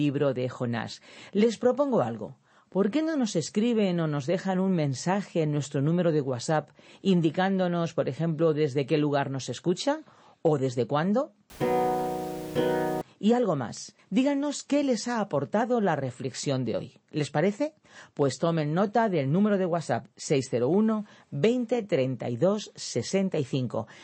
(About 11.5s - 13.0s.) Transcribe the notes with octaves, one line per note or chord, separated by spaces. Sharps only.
D#3 F#3 B3
D#3 F#3 B3